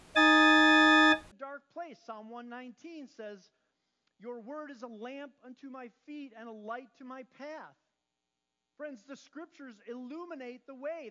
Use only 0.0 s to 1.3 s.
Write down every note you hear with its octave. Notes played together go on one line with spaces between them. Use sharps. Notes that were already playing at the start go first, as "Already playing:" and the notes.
D#4 G#5 D#6 A6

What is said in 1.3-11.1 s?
dark place. Psalm 119 says, Your word is a lamp unto my feet and a light to my path. Friends, the scriptures illuminate the way,